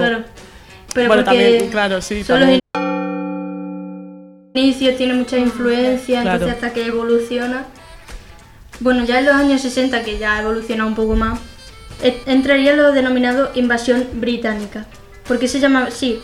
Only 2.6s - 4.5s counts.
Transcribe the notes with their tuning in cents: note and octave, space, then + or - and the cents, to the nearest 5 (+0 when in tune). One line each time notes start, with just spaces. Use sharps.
F#3 +0 D4 -10 C5 +0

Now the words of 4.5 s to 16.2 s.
los inicios, tiene mucha influencia, Claro. entonces hasta que evoluciona. Bueno, ya en los años 60, que ya evoluciona un poco más, e- entraría lo denominado invasión británica. ¿Por qué se llama así?